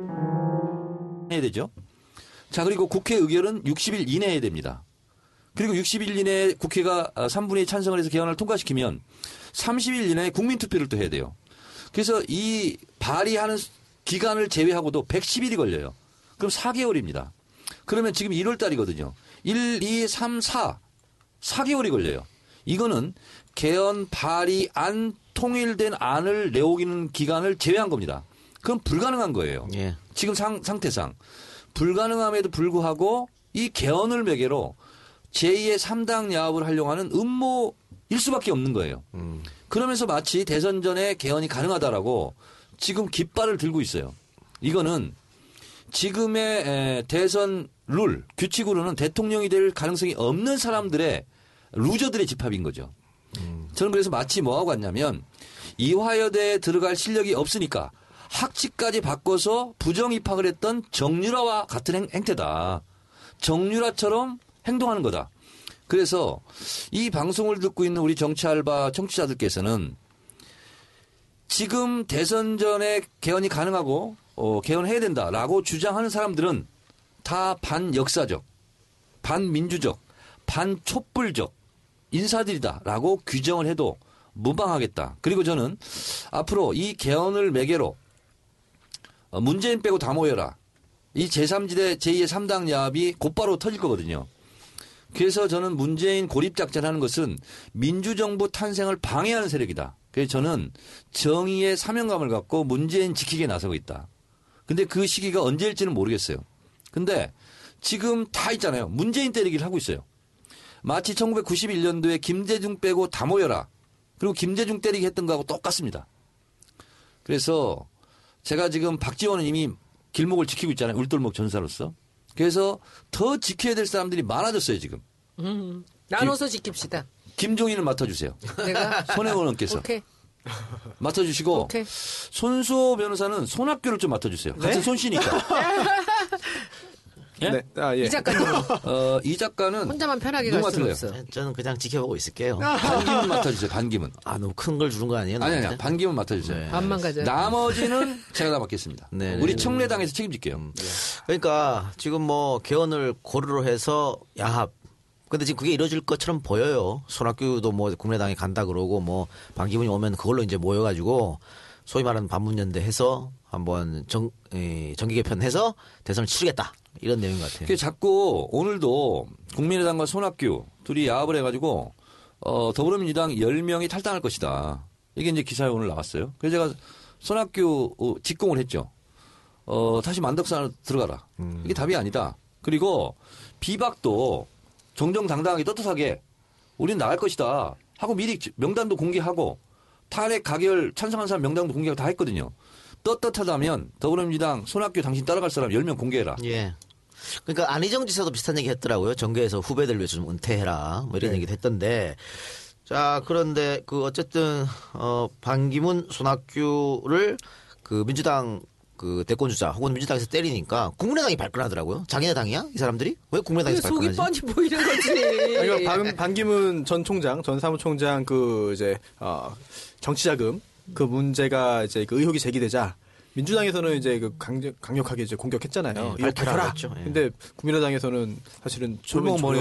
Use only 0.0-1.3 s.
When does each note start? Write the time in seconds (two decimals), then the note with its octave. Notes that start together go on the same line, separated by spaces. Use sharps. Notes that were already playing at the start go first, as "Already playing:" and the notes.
Already playing: F#3
0.09 E3
0.17 D#3
0.34 F3
0.53 F3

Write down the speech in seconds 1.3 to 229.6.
해야 되죠. 자, 그리고 국회 의결은 60일 이내에 됩니다. 그리고 60일 이내에 국회가 3분의 2 찬성을 해서 개헌을 통과시키면 30일 이내에 국민투표를 또 해야 돼요. 그래서 이 발의하는 기간을 제외하고도 110일이 걸려요. 그럼 4개월입니다. 그러면 지금 1월 달이거든요. 1, 2, 3, 4. 4개월이 걸려요. 이거는 개헌 발의 안 통일된 안을 내오기는 기간을 제외한 겁니다. 그건 불가능한 거예요. 예. 지금 상, 상태상. 불가능함에도 불구하고 이 개헌을 매개로 제2의 3당 야합을 하려고 하는 음모 일 수밖에 없는 거예요. 그러면서 마치 대선 전에 개헌이 가능하다라고 지금 깃발을 들고 있어요. 이거는 지금의 에, 대선 룰, 규칙으로는 대통령이 될 가능성이 없는 사람들의 루저들의 집합인 거죠. 저는 그래서 마치 뭐하고 같냐면 이화여대에 들어갈 실력이 없으니까 학칙까지 바꿔서 부정 입학을 했던 정유라와 같은 행, 행태다. 정유라처럼 행동하는 거다. 그래서 이 방송을 듣고 있는 우리 정치 알바 청취자들께서는 지금 대선 전에 개헌이 가능하고 어, 개헌해야 된다라고 주장하는 사람들은 다 반역사적, 반민주적, 반촛불적 인사들이다라고 규정을 해도 무방하겠다. 그리고 저는 앞으로 이 개헌을 매개로 어, 문재인 빼고 다 모여라. 이 제3지대 제2의 3당 야합이 곧바로 터질 거거든요. 그래서 저는 문재인 고립 작전하는 것은 민주정부 탄생을 방해하는 세력이다. 그래서 저는 정의의 사명감을 갖고 문재인 지키게 나서고 있다. 근데 그 시기가 언제일지는 모르겠어요. 근데 지금 다 있잖아요. 문재인 때리기를 하고 있어요. 마치 1991년도에 김대중 빼고 다 모여라. 그리고 김대중 때리기 했던 거하고 똑같습니다. 그래서 제가 지금 박지원은 이미 길목을 지키고 있잖아요. 울돌목 전사로서. 그래서 더 지켜야 될 사람들이 많아졌어요, 지금. 음, 나눠서 지킵시다. 김종인을 맡아주세요. 내가 손혜원 의원께서. 오케이. 맡아주시고 오케이. 손수호 변호사는 손학규를 좀 맡아주세요. 같은 손씨니까. 예? 네. 아, 예. 이 작가님 어, 이 작가는 혼자만 편하게 갈 수는? 없어. 저는 그냥 지켜보고 있을게요. 반기문 맡아주세요. 반기문. 아, 너무 큰걸 주는 거 아니에요? 아니 아니? 반기문 맡아주세요. 네. 반만 가져. 나머지는 제가 다 맡겠습니다. 네, 네. 우리 청래당에서 책임질게요. 그러니까 지금 뭐 개헌을 고르로 해서 야합. 근데 지금 그게 이루어질 것처럼 보여요. 손학규도 뭐 국민의당에 간다 그러고 뭐 반기문이 오면 그걸로 이제 모여가지고 소위 말하는 반문연대 해서 한번 정, 에, 정기 개편해서 대선을 치르겠다. 이런 내용인 것 같아요. 그 자꾸 오늘도 국민의당과 손학규 둘이 야합을 해가지고 어, 더불어민주당 10명이 탈당할 것이다. 이게 이제 기사에 오늘 나왔어요. 그래서 제가 손학규 어, 직공을 했죠. 어, 다시 만덕산으로 들어가라. 이게 답이 아니다. 그리고 비박도 정정당당하게 떳떳하게 우리는 나갈 것이다. 하고 미리 명단도 공개하고 탄핵 가결 찬성한 사람 명단도 공개하고 다 했거든요. 떳떳하다면 더불어민주당 손학규 당신 따라갈 사람 10명 공개해라. 예. 그러니까 안희정 지사도 비슷한 얘기 했더라고요. 정계에서 후배들 위해서 좀 은퇴해라. 뭐 이런 네. 얘기도 했던데. 자, 그런데 그 어쨌든 어 반기문 손학규를 그 민주당 그 대권 주자 혹은 민주당에서 때리니까 국민의당이 발끈하더라고요. 자기네 당이야? 이 사람들이? 왜 국민의당에서 속이? 뻔히 보이는 거지. 그러니까 반, 반기문 전 총장, 전 사무총장 그 이제 어 정치자금 그 문제가 이제 그 의혹이 제기되자 민주당에서는 이제 그 강력, 강력하게 이제 공격했잖아요. 네, 이거. 했죠. 예. 근데 국민의당에서는 사실은 조용히